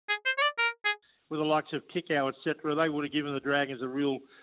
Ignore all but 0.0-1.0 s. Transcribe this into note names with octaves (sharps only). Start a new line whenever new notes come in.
G#4
C5
C#5
D5
A#4
G#4